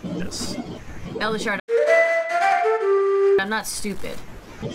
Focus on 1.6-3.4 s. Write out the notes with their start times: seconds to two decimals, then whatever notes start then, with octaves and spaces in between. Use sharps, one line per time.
1.69 A#4
1.78 D5
1.87 E5
2.30 F5
2.41 G5
2.52 F5
2.64 A4
2.81 G4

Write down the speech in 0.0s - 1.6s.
Yes. Elashard,